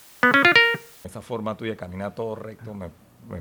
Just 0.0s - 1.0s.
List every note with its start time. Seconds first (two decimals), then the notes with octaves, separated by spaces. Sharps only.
0.23 B3
0.34 C#4
0.45 F4
0.56 A#4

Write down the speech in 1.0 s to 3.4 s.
esa forma tuya, caminar todo recto, me, me